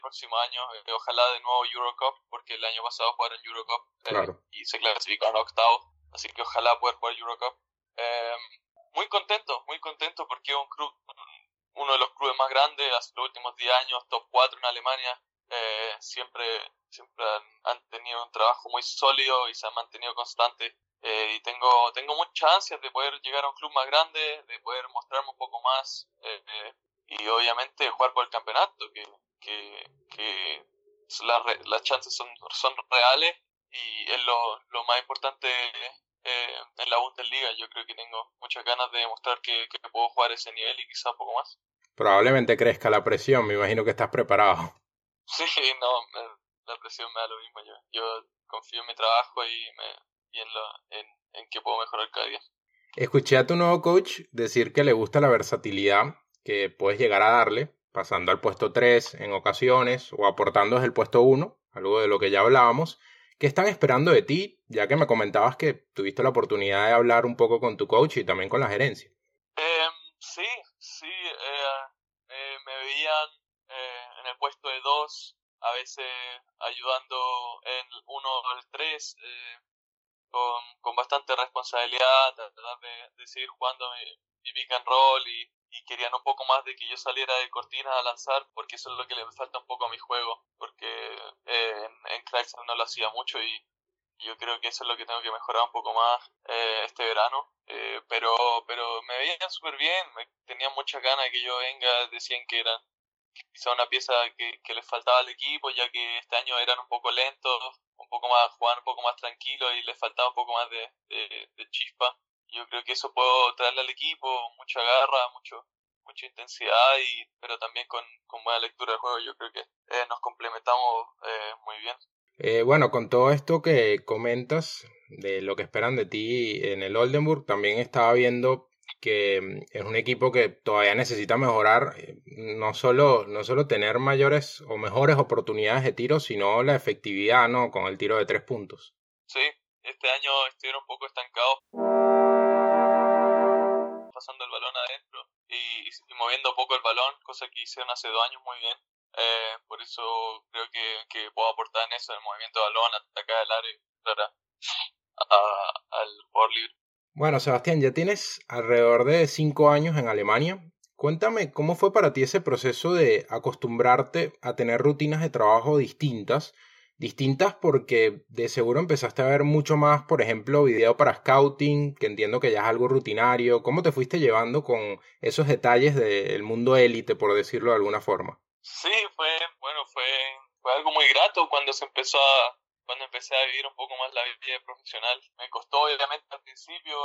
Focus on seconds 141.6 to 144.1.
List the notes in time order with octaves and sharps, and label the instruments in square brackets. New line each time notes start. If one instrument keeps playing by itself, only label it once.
[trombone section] G3 A#3 E4 G4